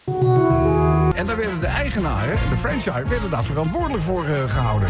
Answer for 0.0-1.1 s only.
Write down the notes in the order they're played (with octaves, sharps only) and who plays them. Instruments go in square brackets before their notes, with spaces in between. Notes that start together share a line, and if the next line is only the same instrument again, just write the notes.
[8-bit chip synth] C#3 [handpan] F#4
[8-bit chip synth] B2 [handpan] F#4
[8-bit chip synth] C#3 [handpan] E4
[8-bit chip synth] D#2 D#3 [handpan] F#4
[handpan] G#4
F#4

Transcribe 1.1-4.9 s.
En daar werden de eigenaren, de franchise, werden daar verantwoordelijk voor eh, gehouden.